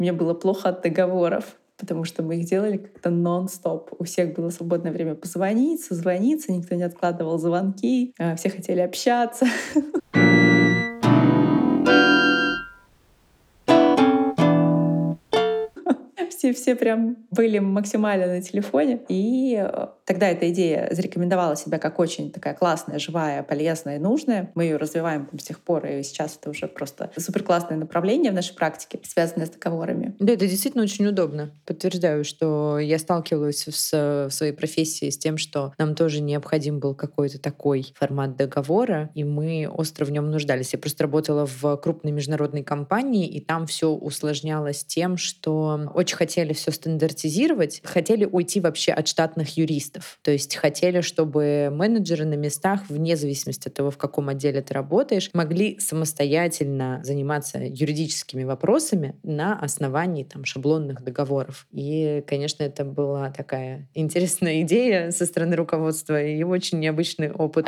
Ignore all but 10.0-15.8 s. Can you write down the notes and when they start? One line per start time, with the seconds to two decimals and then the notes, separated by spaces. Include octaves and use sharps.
10.15 G1 A#2 F3 F#3 A#3 B6
11.03 E1 B2 D3 F3 F#3 A3 D#4
11.86 D4 F4 F#4 B4 F6 G6
13.68 B3 D4 E4 E5
13.97 C4 C#4 A4 G#5
14.38 E3 B3 D4
15.33 A4 F5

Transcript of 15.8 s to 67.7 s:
Все, все прям были максимально на телефоне. И э, тогда эта идея зарекомендовала себя как очень такая классная, живая, полезная и нужная. Мы ее развиваем там, с тех пор, и сейчас это уже просто супер классное направление в нашей практике, связанное с договорами. Да, это действительно очень удобно. Подтверждаю, что я сталкивалась с, в своей профессии с тем, что нам тоже необходим был какой-то такой формат договора, и мы остро в нем нуждались. Я просто работала в крупной международной компании, и там все усложнялось тем, что очень хотели все стандартизировать, хотели уйти вообще от штатных юристов. То есть хотели, чтобы менеджеры на местах, вне зависимости от того, в каком отделе ты работаешь, могли самостоятельно заниматься юридическими вопросами на основании там, шаблонных договоров. И, конечно, это была такая интересная идея со стороны руководства и очень необычный опыт.